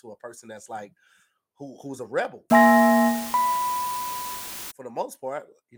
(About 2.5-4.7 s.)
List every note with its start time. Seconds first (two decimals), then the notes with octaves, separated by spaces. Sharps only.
2.51 A#3 E5 G#5 C6 A#6
3.34 B5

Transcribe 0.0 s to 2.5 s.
to a person that's like who who's a rebel